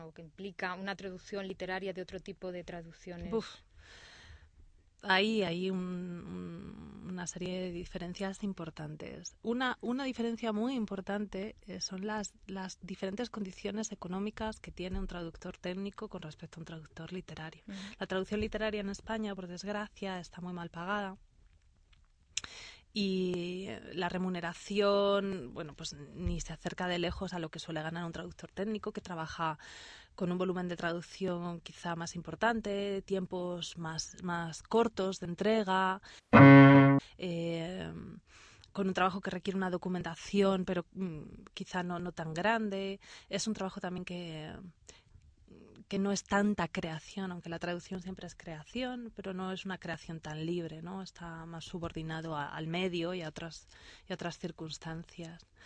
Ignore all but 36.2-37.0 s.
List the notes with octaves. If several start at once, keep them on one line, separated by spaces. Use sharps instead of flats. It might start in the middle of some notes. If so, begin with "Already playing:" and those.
C#3